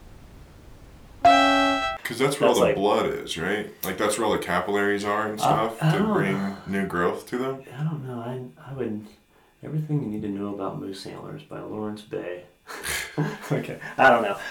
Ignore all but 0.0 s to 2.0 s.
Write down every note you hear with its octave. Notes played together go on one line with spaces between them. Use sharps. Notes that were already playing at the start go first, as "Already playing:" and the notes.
C#4 E5 F5 G5